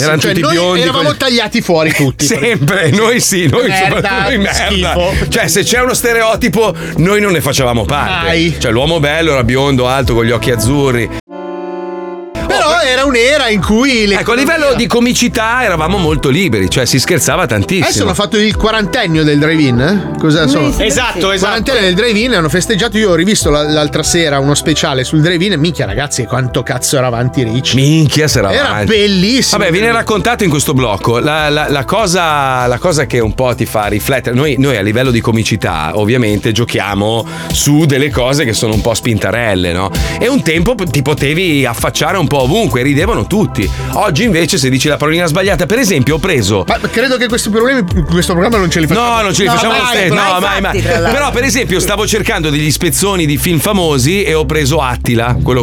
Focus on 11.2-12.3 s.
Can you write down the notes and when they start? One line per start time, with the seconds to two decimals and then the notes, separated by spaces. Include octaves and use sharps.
11.30 F#3 D4 F4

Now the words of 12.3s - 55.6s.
Però era un'era in cui. le- Ecco, a livello di comicità eravamo molto liberi, cioè si scherzava tantissimo. Adesso hanno fatto il quarantennio del drive-in. eh? Cosa sono? Esatto, esatto. Il quarantennio del drive-in hanno festeggiato. Io ho rivisto la- l'altra sera uno speciale sul drive-in. e Minchia, ragazzi, quanto cazzo era avanti Ricci. Minchia, se era Era avanti. bellissimo. Vabbè, viene raccontato in questo blocco. La, la- la cosa, la cosa che un po' ti fa riflettere, noi, noi a livello di comicità, ovviamente, giochiamo su delle cose che sono un po' spintarelle, no? E un tempo ti potevi affacciare un po' ovunque, ridevano tutti. Oggi invece, se dici la parolina sbagliata, per esempio, ho preso. Ma credo che questi problemi, questo programma non ce li facciamo. No, non ce li facciamo lo stesso. No, mai, mai. Però, per esempio, stavo cercando degli spezzoni di film famosi e ho preso Attila, quello